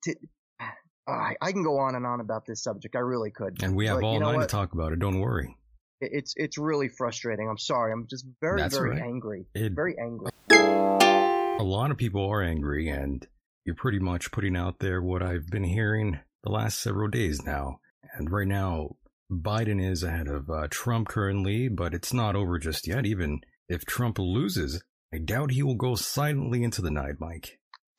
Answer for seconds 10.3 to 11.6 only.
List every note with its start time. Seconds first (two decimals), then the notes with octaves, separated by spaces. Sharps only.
10.50 G2 E4 G#4 A4 G#6 C7
11.00 F4 G4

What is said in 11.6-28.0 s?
A lot of people are angry, and you're pretty much putting out there what I've been hearing the last several days now. And right now, Biden is ahead of uh, Trump currently, but it's not over just yet. Even if Trump loses, I doubt he will go silently into the night, Mike.